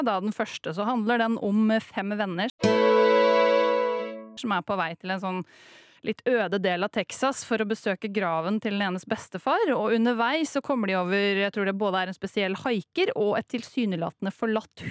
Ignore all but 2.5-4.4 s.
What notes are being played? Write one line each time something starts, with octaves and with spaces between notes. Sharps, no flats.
A3 E4 B4 C#5